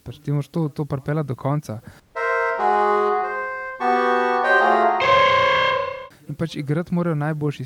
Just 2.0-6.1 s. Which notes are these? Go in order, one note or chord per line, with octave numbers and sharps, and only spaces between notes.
A#4 C5 E5
G#3 F#4 G#4
C5
B3 F#4 G4 A5 C#6
F#4 G4 C5 C#5 D#5 G5
A3 F4 F#4 G#4 A#5
C5 C#5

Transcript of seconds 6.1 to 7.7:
In pač igrati morajo najboljši.